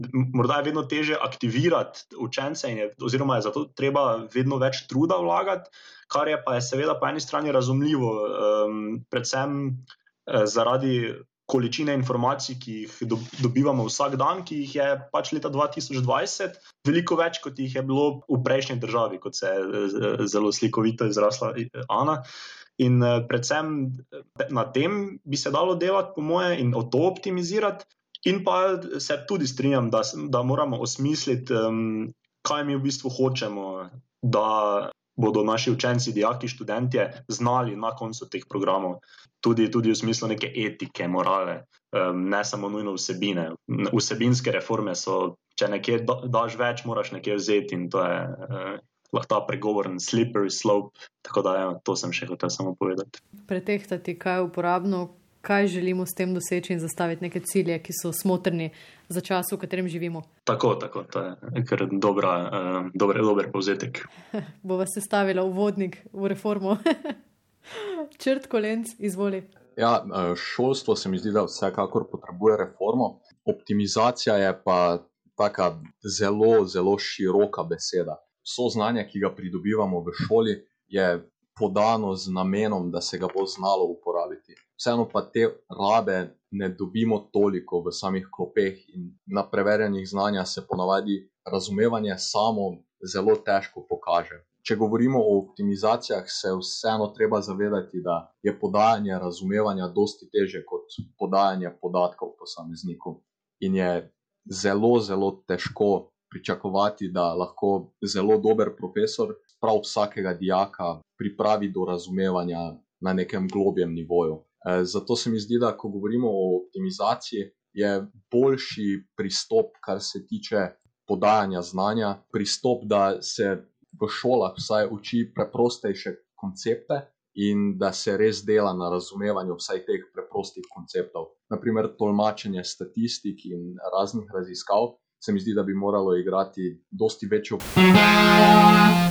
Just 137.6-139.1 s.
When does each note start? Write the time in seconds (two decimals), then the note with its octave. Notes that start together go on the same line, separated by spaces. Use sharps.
137.77 F#3
137.94 F3 G#3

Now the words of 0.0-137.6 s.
morda je vedno teže aktivirati učence, je, oziroma je zato treba vedno več truda vlagati kar je pa je seveda po eni strani razumljivo, um, predvsem uh, zaradi količine informacij, ki jih do, dobivamo vsak dan, ki jih je pač leta 2020 veliko več, kot jih je bilo v prejšnji državi, kot se je zelo slikovito izrasla Ana. In uh, predvsem na tem bi se dalo delati, po moje, in to optimizirati. In pa se tudi strinjam, da, da moramo osmisliti, um, kaj mi v bistvu hočemo, da bodo naši učenci, dijaki, študenti znali na koncu teh programov, tudi, tudi v smislu neke etike, morale, ne samo nujno vsebine. Vsebinske reforme so, če nekje daš več, moraš nekje vzeti in to je eh, lahko ta pregovoren slippery slope. Tako da, ja, to sem še hotel samo povedati. Pretehtati, kaj je uporabno, kaj želimo s tem doseči in zastaviti neke cilje, ki so smotrni za čas, v katerem živimo. Tako, tako, to je kar dobra, uh, dober, dober povzetek. Bova se stavila v vodnik v reformo. Črt kolenc, izvoli. Ja, eh, šolstvo se mi zdi, da vsekakor potrebuje reformo. Optimizacija je pa tako zelo, zelo široka beseda. Vso znanje, ki ga pridobivamo v šoli, je podano z namenom, da se ga bo znalo uporabiti. Vseeno pa te rabe ne dobimo toliko v samih klopeh in na preverjenih znanjah se ponavadi razumevanje samo zelo težko pokaže. če govorimo o optimizacijah, se vseeno treba zavedati, da je podajanje razumevanja dosti teže kot podajanje podatkov posamezniku. In je zelo, zelo težko pričakovati, da lahko zelo dober profesor prav vsakega dijaka pripravi do razumevanja na nekem globjem nivoju. E, zato se mi zdi, da ko govorimo o optimizaciji, je boljši pristop, kar se tiče podajanja znanja, pristop, da se v šolah vsaj uči preprostejše koncepte in da se res dela na razumevanju vsaj teh preprostih konceptov. Naprimer, tolmačenje statistik in raznih raziskav se mi zdi, da bi moralo igrati dosti večjo